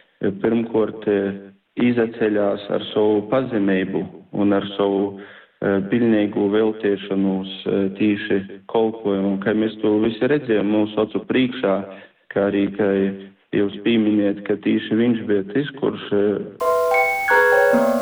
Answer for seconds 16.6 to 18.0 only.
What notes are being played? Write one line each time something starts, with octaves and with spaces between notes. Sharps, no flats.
B4 E5 C6
G5 C#7
G#4 B4 A#5 C#6 F#6 G#6
C5 C#5 G5
A#3 B3 C5 D5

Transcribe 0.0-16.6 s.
pirmkort izaceļās ar savu pazemību un ar savu Eh, pilnīgu veltīšanos eh, tīši kolpojumu, ka mēs to visi redzējām mūsu acu priekšā, kā arī, ka jūs pīminiet, ka tīši viņš bija tas, kurš eh,